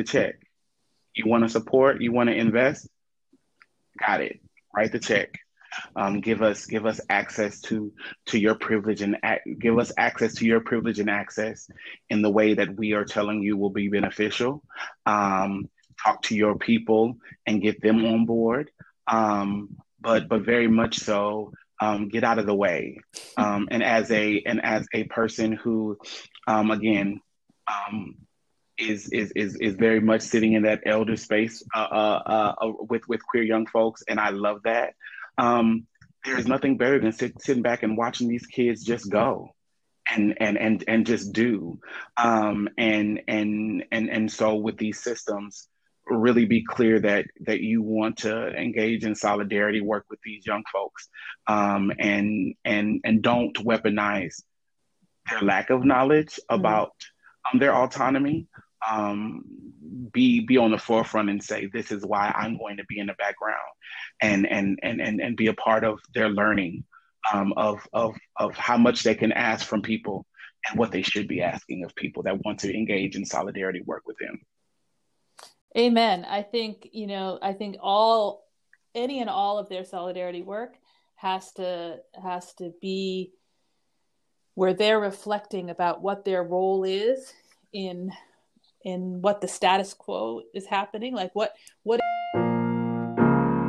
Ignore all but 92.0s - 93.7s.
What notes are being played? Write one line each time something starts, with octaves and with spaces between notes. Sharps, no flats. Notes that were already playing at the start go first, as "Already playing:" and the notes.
Already playing: F5
A#2 F3 A#3
C#2 C#3 F3 A#3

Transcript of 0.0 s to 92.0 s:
check. You want to support, you want to invest, got it. Write the check um, give us give us access to to your privilege and ac- give us access to your privilege and access in the way that we are telling you will be beneficial. Um, talk to your people and get them on board. Um, but but very much so, um, get out of the way. Um, and as a and as a person who, um, again, um, is is is is very much sitting in that elder space uh, uh, uh, with with queer young folks, and I love that. Um, there's nothing better than sit, sitting back and watching these kids just go and and and and just do um, and and and and so with these systems really be clear that that you want to engage in solidarity work with these young folks um, and and and don't weaponize their lack of knowledge mm-hmm. about um, their autonomy um, be be on the forefront and say this is why I'm going to be in the background and and and and, and be a part of their learning um, of of of how much they can ask from people and what they should be asking of people that want to engage in solidarity work with them. Amen. I think you know. I think all any and all of their solidarity work has to has to be where they're reflecting about what their role is in in what the status quo is happening like what what